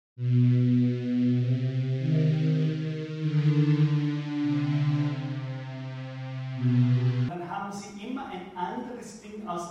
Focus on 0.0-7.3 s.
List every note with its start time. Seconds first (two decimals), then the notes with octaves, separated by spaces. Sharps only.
0.16 B2
0.76 B2
1.37 C3
1.98 D#3
3.20 D3
4.42 C3
6.23 C3
6.54 B2
6.84 C3